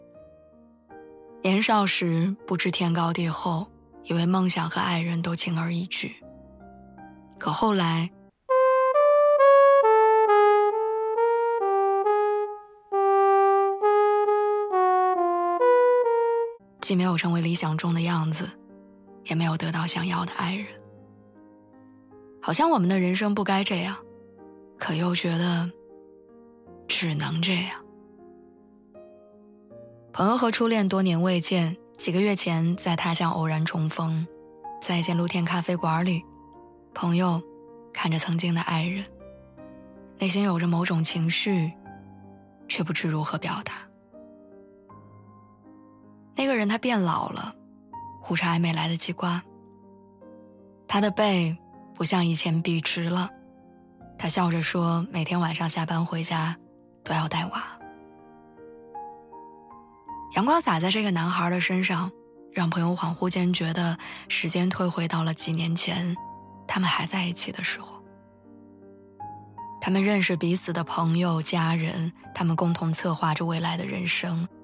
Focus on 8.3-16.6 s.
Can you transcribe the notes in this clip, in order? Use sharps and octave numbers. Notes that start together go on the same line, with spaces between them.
C5
D5
C#5
A4
G#4
A4
A#4
G4
G#4
G4
G#4
G#4
F#4
F4
B4
A#4